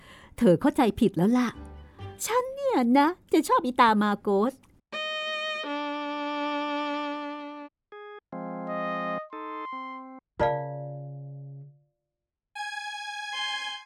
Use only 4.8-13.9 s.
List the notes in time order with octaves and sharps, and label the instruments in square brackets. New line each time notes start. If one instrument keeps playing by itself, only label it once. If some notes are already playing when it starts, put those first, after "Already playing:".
[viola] D#5
D4
[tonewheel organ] G#4
F3 G#3 C4
[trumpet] D#5
[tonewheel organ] D#4 A4 [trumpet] C6
[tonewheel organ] C4
[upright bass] C#3 [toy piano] F4 D5 F5 [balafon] A#4 A5
[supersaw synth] G#5 G#6
[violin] C6 G6